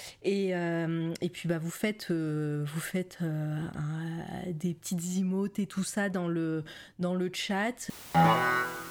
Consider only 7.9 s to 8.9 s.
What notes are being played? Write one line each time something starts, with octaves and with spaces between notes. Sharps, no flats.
E2
A2
B2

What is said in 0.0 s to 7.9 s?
Et, et puis bah vous faites, vous faites un des petites emotes et tout ça dans le, dans le chat.